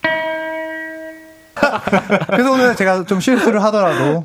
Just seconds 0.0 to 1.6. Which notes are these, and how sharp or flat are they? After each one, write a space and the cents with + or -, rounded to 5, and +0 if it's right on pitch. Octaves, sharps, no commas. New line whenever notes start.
D#4 +45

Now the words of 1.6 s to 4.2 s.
그래서 오늘 제가 좀 실수를 하더라도